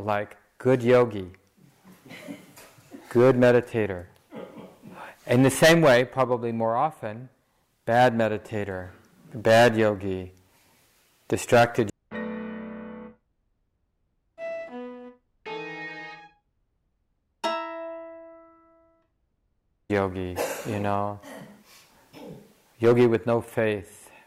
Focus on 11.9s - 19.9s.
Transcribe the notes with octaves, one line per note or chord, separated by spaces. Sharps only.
B1 A3 B4 D5 A#6
E5
B3
D#3 E3 D#4 A4 G#5
E4 E5 A#5